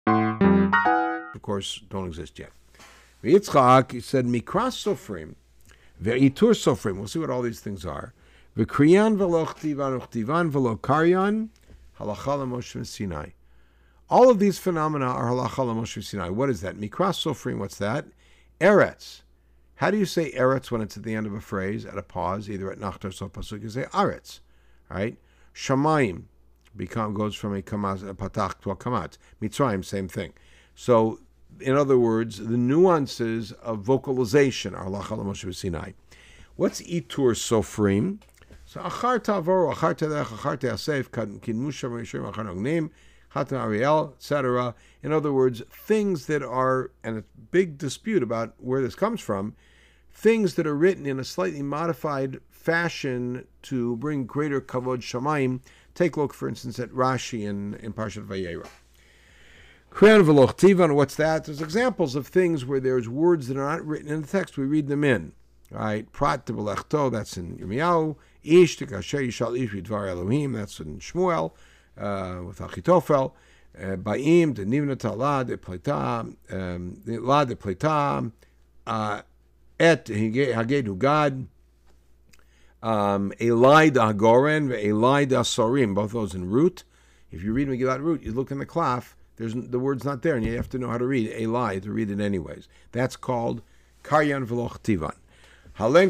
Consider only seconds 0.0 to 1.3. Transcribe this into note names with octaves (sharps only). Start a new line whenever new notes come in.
A2 F#5 C6
F2 G3
A#5 C#6 D#6 F6 F#6 A#6
E4 B4 F#5 G#5